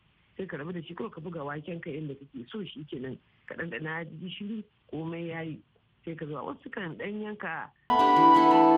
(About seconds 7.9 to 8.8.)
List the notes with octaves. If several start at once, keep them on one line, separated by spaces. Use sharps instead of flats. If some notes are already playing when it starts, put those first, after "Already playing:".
Already playing: A3 B3 B4 B5
D4 G4
E3
B3 E4 A4
A3 A5